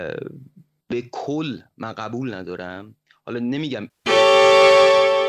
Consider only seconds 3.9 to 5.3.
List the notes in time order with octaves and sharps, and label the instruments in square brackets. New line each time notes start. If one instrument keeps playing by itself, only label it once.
[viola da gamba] G4 A4 C#5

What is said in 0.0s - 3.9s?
به کل من قبول ندارم. حالا نمیگم